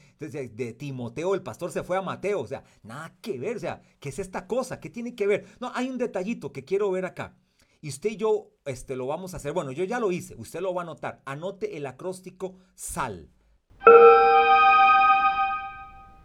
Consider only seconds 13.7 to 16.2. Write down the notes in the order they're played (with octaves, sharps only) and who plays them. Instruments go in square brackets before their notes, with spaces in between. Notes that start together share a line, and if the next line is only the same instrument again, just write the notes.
[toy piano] A#4 [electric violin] G5 D#6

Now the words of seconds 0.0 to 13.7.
Entonces, de Timoteo, el pastor se fue a Mateo, o sea, nada que ver, o sea, ¿qué es esta cosa? ¿Qué tiene que ver? No, hay un detallito que quiero ver acá. Y usted y yo este, lo vamos a hacer. Bueno, yo ya lo hice. Usted lo va a anotar. Anote el acróstico SAL.